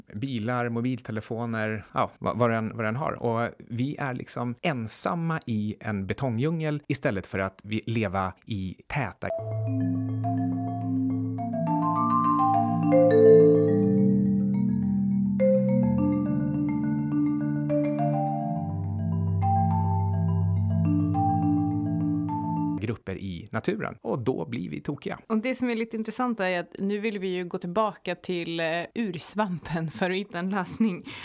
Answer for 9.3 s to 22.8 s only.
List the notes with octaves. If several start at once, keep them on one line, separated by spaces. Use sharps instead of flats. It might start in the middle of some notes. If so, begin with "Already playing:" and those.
Already playing: E5
A2
A2
C4
F3
A2
A2
C4 F5
F3
A2
A2
C4
F3
A2
A2
A#3 F5
E3 E5
D4 A5
A2 C6
A#3 D6
E3 C6
D4 C6
A2 G5
A#3 F5
E3
D4
A2 C5
A#3 A4
E3
D4
A2
G3
C3
A#3
F2
G3
C3
A#3
F2
G3
C3
A#3
F2
G3 C5
C3
A#3
F2
D4
A3
D3
D3
D4
A3
D3
D3
D4
A3
D3
D3
D4 D5
A3 D5
D3 F5
D3 G5
A3
E3
G2
G2
A3
E3
G2
G2
A3 G5
E3
G2 A5
G2
A3
E3
G2
G2
A3
E3
D4
A2
A3 G5
E3
D4
A2
A3
E3
D4
A2
A3 A5
E3
D4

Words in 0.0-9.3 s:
Bilar, mobiltelefoner, ja, vad, vad, den, vad den har. Och vi är liksom ensamma i en betongdjungel istället för att vi leva i täta